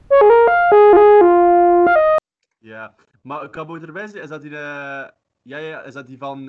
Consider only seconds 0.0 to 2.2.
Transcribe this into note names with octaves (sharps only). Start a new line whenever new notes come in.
C#5
G#4
A#4
F5
G#4
F4
G#4
F4
F5
D#5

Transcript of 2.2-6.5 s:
Ja, maar Kabouter Wesley, is dat die. eh, ja, ja, is dat die van.